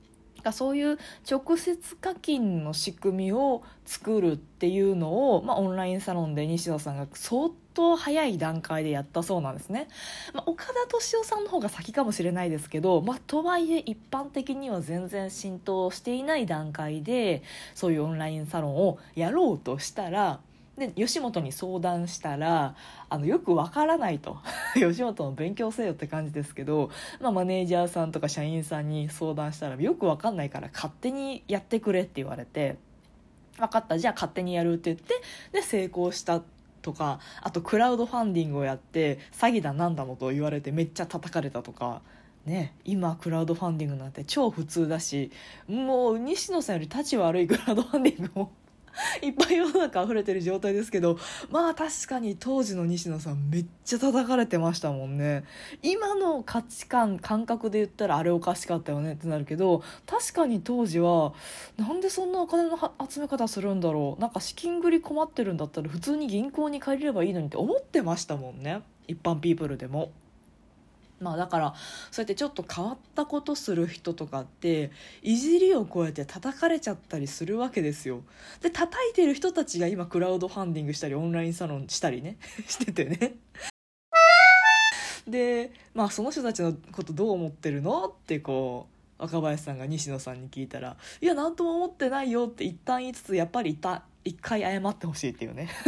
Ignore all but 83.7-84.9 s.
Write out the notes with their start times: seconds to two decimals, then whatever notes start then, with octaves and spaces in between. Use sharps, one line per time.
84.14 E5
84.28 F5
84.39 F#5
84.64 A5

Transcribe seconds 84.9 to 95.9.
でまあその人たちのことどう思ってるのってこう若林さんが西野さんに聞いたら「いや何とも思ってないよ」って一旦言いつつやっぱり一一回謝ってほしいっていうね。